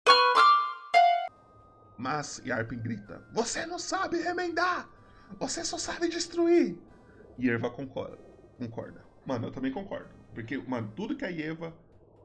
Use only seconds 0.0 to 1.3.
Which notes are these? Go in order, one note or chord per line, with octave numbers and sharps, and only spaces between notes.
B4 C#6 F6
C6 D6 E6 F6
F5 F#5